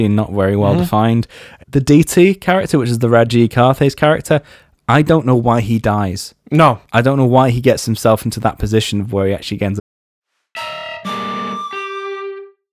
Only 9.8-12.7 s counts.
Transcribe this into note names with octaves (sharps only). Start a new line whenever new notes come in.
D#5 E5 A#5
G3 G#3 A#3 D6
G4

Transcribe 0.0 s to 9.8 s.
and not very well defined. The DT character, which is the Reggie Carthay's character, I don't know why he dies. No. I don't know why he gets himself into that position of where he actually ends